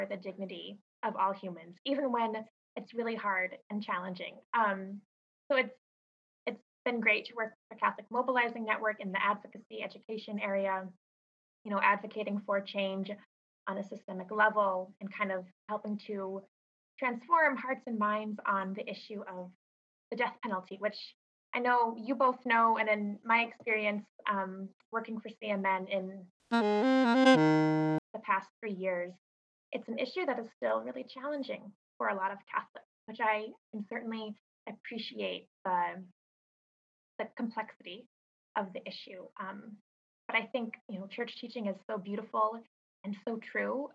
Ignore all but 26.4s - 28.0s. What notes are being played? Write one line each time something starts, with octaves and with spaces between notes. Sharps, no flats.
A#3
G#3
C4
A#3
C4
C4
D#3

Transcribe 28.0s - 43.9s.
the past three years, it's an issue that is still really challenging for a lot of Catholics, which I can certainly appreciate the, the complexity of the issue. Um, but I think you know church teaching is so beautiful and so true.